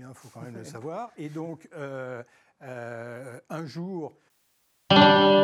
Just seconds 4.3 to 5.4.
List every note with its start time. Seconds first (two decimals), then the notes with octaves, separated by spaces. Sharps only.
4.90 G3
4.96 D4
5.01 G3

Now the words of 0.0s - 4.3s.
il faut quand même le savoir. Et donc, euh, euh, un jour